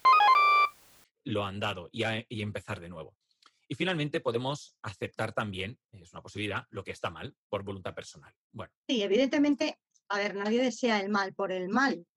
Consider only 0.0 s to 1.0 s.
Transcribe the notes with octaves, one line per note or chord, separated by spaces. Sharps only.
C6
D#6
G#5
C6
D6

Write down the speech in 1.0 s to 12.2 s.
lo andado y, y empezar de nuevo. Y finalmente podemos aceptar también, es una posibilidad, lo que está mal por voluntad personal. Bueno. Sí, evidentemente, a ver, nadie desea el mal por el mal.